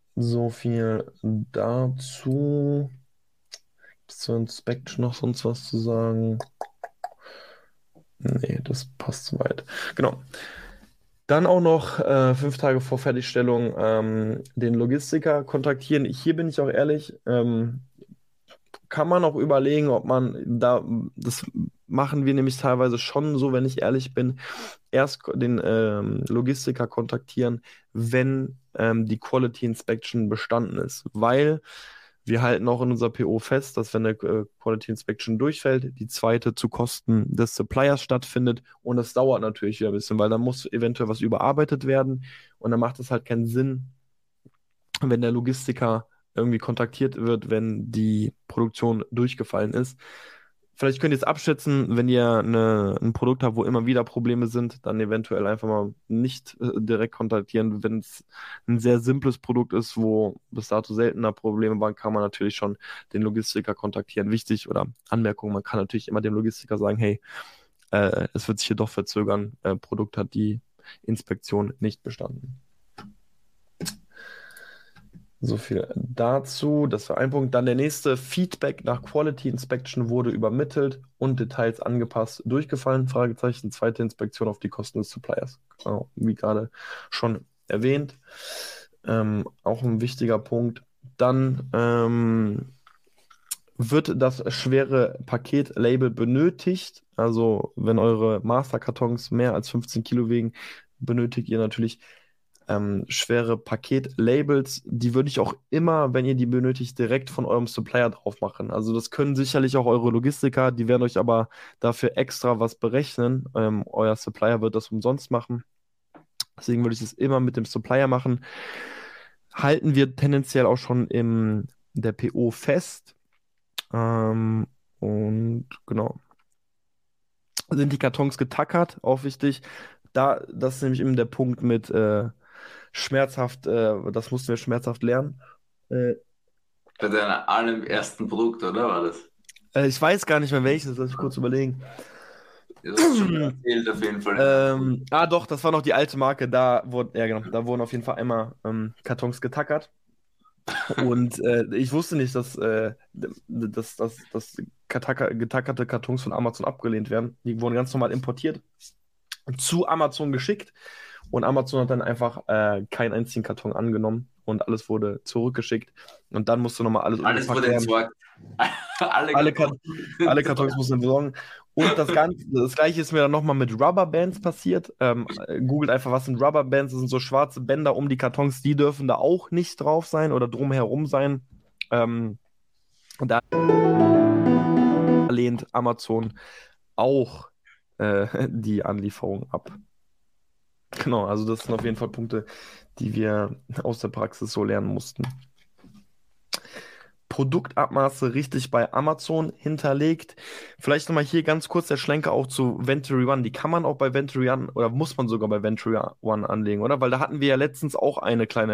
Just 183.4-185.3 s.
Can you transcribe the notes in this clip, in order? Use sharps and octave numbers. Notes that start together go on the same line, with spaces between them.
E3 B4
E3 A4
F#4
A2
E4
A2 D4
E3
B3
E3
E3 B3
D4
E3
B3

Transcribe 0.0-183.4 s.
So viel dazu. Gibt es zur Inspection noch sonst was zu sagen? Nee, das passt soweit. Genau. Dann auch noch äh, fünf Tage vor Fertigstellung ähm, den Logistiker kontaktieren. Hier bin ich auch ehrlich, ähm, kann man auch überlegen, ob man da, das machen wir nämlich teilweise schon so, wenn ich ehrlich bin, erst den ähm, Logistiker kontaktieren, wenn ähm, die Quality Inspection bestanden ist. Weil wir halten auch in unser PO fest, dass wenn eine äh, Quality Inspection durchfällt, die zweite zu Kosten des Suppliers stattfindet und das dauert natürlich wieder ein bisschen, weil dann muss eventuell was überarbeitet werden und dann macht es halt keinen Sinn, wenn der Logistiker irgendwie kontaktiert wird, wenn die Produktion durchgefallen ist. Vielleicht könnt ihr es abschätzen, wenn ihr eine, ein Produkt habt, wo immer wieder Probleme sind, dann eventuell einfach mal nicht äh, direkt kontaktieren. Wenn es ein sehr simples Produkt ist, wo bis dato seltener Probleme waren, kann man natürlich schon den Logistiker kontaktieren. Wichtig oder Anmerkung, man kann natürlich immer dem Logistiker sagen, hey, äh, es wird sich hier doch verzögern, äh, Produkt hat die Inspektion nicht bestanden. So viel dazu. Das war ein Punkt. Dann der nächste. Feedback nach Quality Inspection wurde übermittelt und Details angepasst durchgefallen. Fragezeichen. Zweite Inspektion auf die Kosten des Suppliers. Genau, wie gerade schon erwähnt. Ähm, auch ein wichtiger Punkt. Dann ähm, wird das schwere Paketlabel benötigt. Also wenn eure Masterkartons mehr als 15 Kilo wiegen, benötigt ihr natürlich ähm, schwere Paketlabels, die würde ich auch immer, wenn ihr die benötigt, direkt von eurem Supplier drauf machen. Also das können sicherlich auch eure Logistiker, die werden euch aber dafür extra was berechnen. Ähm, euer Supplier wird das umsonst machen. Deswegen würde ich es immer mit dem Supplier machen. Halten wir tendenziell auch schon in der PO fest. Ähm, und genau. Sind die Kartons getackert, auch wichtig. Da, das ist nämlich eben der Punkt mit äh, schmerzhaft, äh, das mussten wir schmerzhaft lernen. Äh, Bei deinem allerersten Produkt, oder war das? Äh, ich weiß gar nicht mehr welches, lass ich kurz überlegen. Das ist schon erzählt auf jeden Fall. Ähm, ah, doch, das war noch die alte Marke. Da wurden, ja genau, da wurden auf jeden Fall einmal ähm, Kartons getackert. Und äh, ich wusste nicht, dass, äh, dass, dass, dass getackerte Kartons von Amazon abgelehnt werden. Die wurden ganz normal importiert, zu Amazon geschickt und Amazon hat dann einfach äh, keinen einzigen Karton angenommen und alles wurde zurückgeschickt. Und dann musst du nochmal alles Alles wurde entsorgt. alle, alle, Kartons, alle Kartons mussten besorgen. Und das, Ganze, das gleiche ist mir dann nochmal mit Rubberbands passiert. Ähm, googelt einfach, was sind Rubberbands? Das sind so schwarze Bänder um die Kartons, die dürfen da auch nicht drauf sein oder drumherum sein. Ähm, da